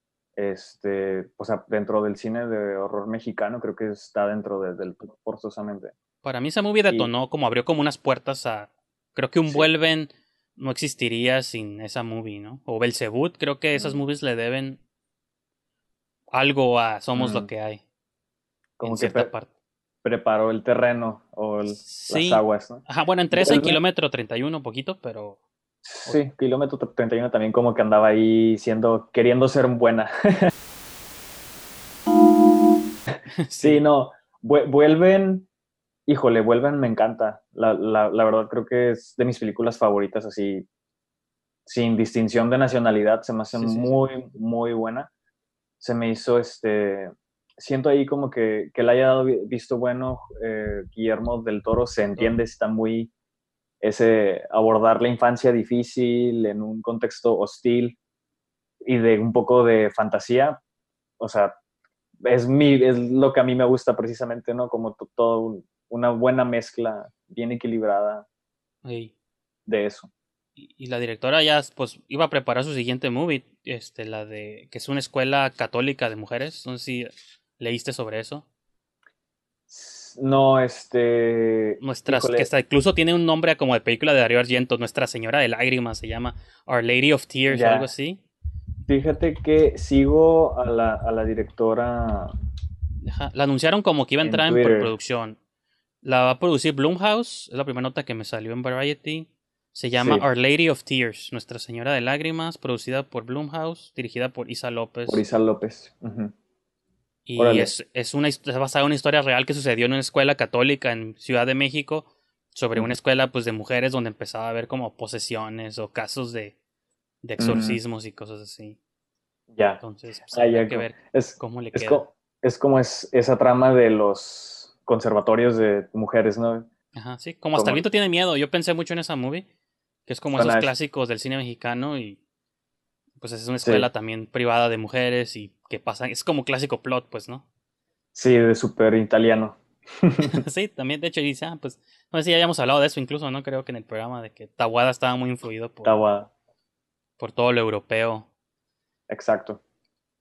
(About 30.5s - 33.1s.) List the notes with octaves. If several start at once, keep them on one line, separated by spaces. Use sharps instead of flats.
G#3 A3 D#4 F4 F5 B5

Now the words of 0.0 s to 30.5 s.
Este, o sea, dentro del cine de horror mexicano, creo que está dentro de- del forzosamente. Para mí esa movie detonó, como abrió como unas puertas a... Creo que un Sí. Vuelven no existiría sin esa movie, ¿no? O Belzebut, creo que esas Mm. movies le deben algo a Somos lo Mm. que hay. Como en que cierta pre- parte. preparó el terreno o el- Sí. las aguas, ¿no? Ajá, bueno, entre ese y kilómetro 31, poquito, pero... Sí, kilómetro 31 también como que andaba ahí siendo, queriendo ser buena.